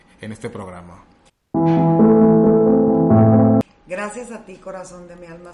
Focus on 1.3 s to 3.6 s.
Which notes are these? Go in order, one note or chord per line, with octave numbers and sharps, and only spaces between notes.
E3
E3
A3
E3
A3
C4
E3
A2
C4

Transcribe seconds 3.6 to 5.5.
Gracias a ti, corazón de mi alma.